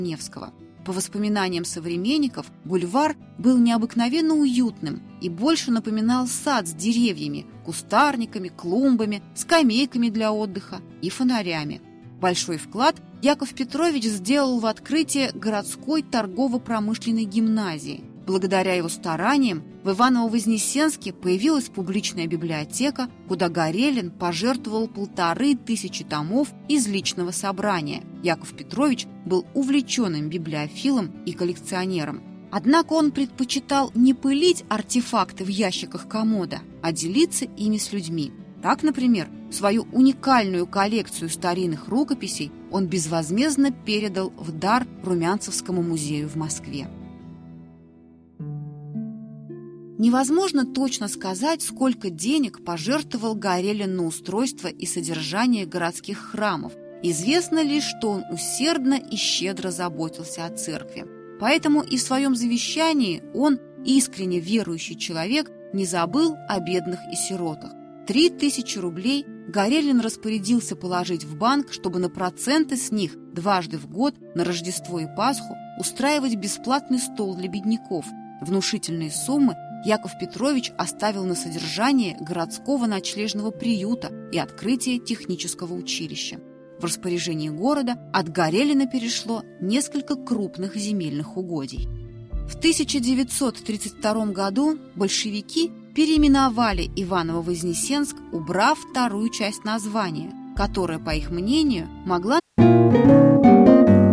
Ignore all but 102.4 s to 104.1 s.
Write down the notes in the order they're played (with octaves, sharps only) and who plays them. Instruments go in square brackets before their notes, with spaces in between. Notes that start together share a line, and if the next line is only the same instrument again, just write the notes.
[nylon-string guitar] A#2 E4 F4 [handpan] A#3
[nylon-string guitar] C#3 B3 A#4
[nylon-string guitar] B2 D#3 [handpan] C#4 C#5
[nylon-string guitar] G3 D5 F#5 [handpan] A#3 B3
[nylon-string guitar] C4 [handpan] F4 D#5
[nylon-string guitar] G2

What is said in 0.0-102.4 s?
Невского– по воспоминаниям современников, бульвар был необыкновенно уютным и больше напоминал сад с деревьями, кустарниками, клумбами, скамейками для отдыха и фонарями. Большой вклад Яков Петрович сделал в открытие городской торгово-промышленной гимназии. Благодаря его стараниям в Иваново-Вознесенске появилась публичная библиотека, куда Горелин пожертвовал полторы тысячи томов из личного собрания. Яков Петрович был увлеченным библиофилом и коллекционером. Однако он предпочитал не пылить артефакты в ящиках комода, а делиться ими с людьми. Так, например, свою уникальную коллекцию старинных рукописей он безвозмездно передал в дар Румянцевскому музею в Москве. Невозможно точно сказать, сколько денег пожертвовал Горелин на устройство и содержание городских храмов. Известно лишь, что он усердно и щедро заботился о церкви. Поэтому и в своем завещании он, искренне верующий человек, не забыл о бедных и сиротах. Три тысячи рублей Горелин распорядился положить в банк, чтобы на проценты с них дважды в год на Рождество и Пасху устраивать бесплатный стол для бедняков. Внушительные суммы Яков Петрович оставил на содержание городского ночлежного приюта и открытие технического училища. В распоряжении города от Горелина перешло несколько крупных земельных угодий. В 1932 году большевики переименовали Иваново-Вознесенск, убрав вторую часть названия, которая, по их мнению, могла